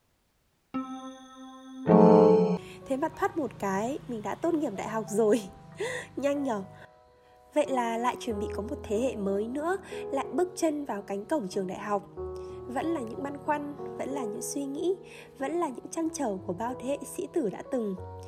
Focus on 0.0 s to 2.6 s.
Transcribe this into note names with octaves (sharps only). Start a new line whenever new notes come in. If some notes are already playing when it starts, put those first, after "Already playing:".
C4
G#2 F3 F#3 A3 A4